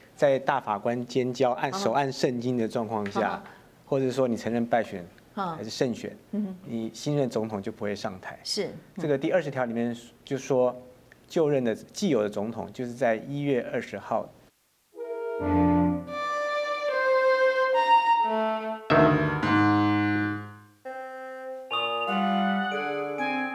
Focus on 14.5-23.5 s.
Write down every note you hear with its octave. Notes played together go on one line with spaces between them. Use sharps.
E4 G#4 A#4
F2 C3 F3 D4
D5
C5
A#5
A3
D2 G2 D#3 E5
G#2
C4
A#2 G#5 C#6 D#6 F7
G3 F4 F#5
D3 G#4 D7
C4 G#5 D7